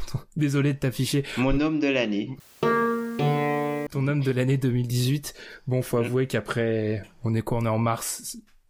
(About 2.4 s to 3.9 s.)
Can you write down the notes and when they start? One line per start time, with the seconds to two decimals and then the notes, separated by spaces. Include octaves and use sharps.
2.63 A#3
3.19 D3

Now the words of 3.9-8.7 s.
ton homme de l'année 2018. Bon, faut avouer qu'après, on est quoi On est en mars.